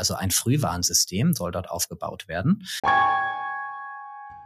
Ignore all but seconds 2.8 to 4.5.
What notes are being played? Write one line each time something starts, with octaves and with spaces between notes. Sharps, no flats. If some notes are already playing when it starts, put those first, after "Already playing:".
G5 G#5 C#6 G#6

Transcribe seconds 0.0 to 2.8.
Also ein Frühwarnsystem soll dort aufgebaut werden.